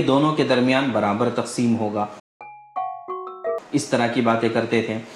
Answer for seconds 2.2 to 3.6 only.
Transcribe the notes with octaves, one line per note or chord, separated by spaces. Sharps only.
G#5
F5 F#5 G#5 C#6
F#4 C#6
E6
G#4 A#4 E5